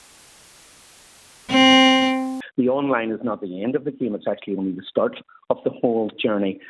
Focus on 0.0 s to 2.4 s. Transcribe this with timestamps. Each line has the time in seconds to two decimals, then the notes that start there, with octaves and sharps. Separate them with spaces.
1.50 C4